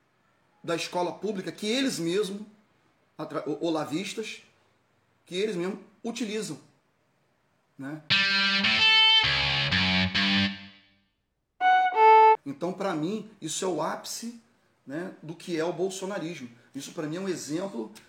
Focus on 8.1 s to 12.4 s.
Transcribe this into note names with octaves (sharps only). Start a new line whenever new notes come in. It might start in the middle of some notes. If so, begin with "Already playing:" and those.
G3
A2
A4
C#2
F#2
G2
F#5
A4